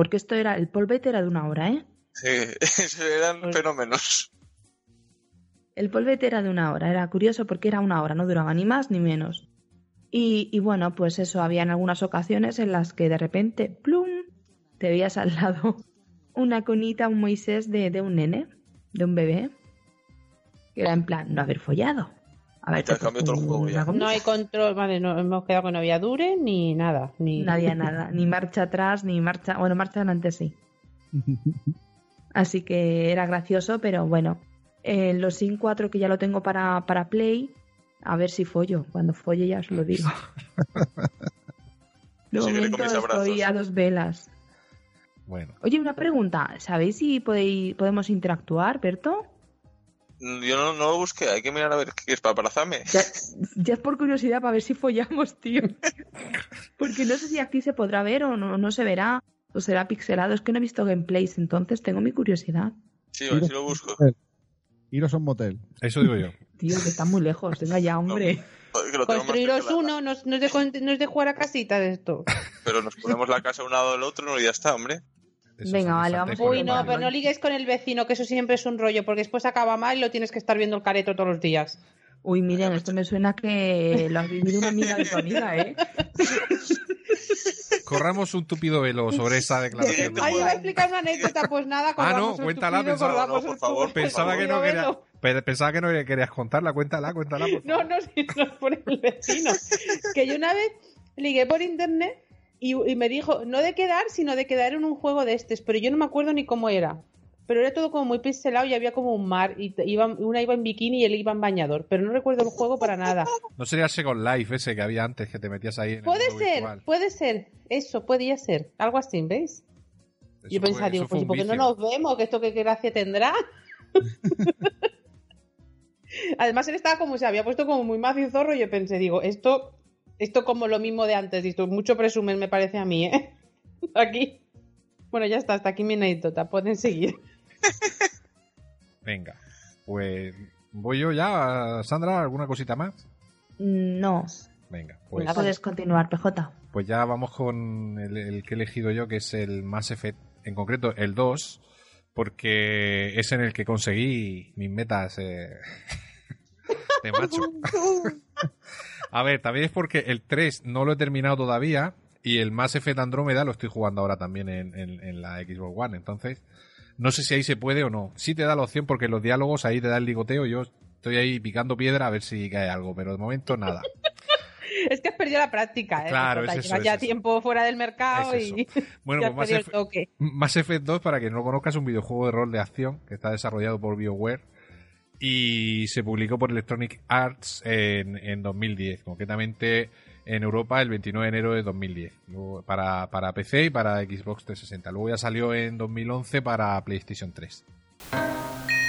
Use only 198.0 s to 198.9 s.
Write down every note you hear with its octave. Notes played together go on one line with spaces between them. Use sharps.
C3 D#4
A#6 D#7